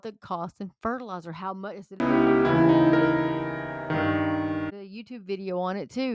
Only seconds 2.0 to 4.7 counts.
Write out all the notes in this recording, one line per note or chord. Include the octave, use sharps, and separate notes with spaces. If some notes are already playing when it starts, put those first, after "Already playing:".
Already playing: C#2 B3 C#4 D#4 E4
G4
G4
D#2 C#3 E3 E4
D#4
A#4
G2 D#3